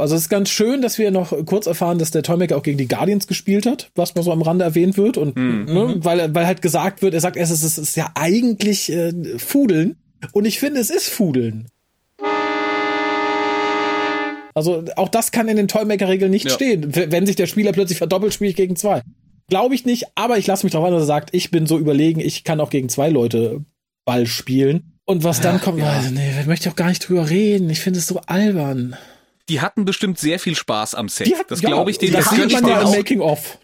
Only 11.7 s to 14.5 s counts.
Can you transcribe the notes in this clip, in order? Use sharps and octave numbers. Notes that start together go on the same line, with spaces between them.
D4 D#4 G#4